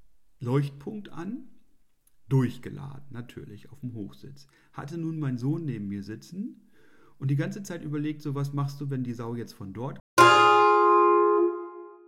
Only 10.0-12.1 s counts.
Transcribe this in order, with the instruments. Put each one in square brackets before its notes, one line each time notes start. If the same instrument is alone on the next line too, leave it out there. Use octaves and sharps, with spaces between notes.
[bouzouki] F4 G#4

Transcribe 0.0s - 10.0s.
Leuchtpunkt an, durchgeladen, natürlich, auf dem Hochsitz. Hatte nun meinen Sohn neben mir sitzen und die ganze Zeit überlegt, so was machst du, wenn die Sau jetzt von dort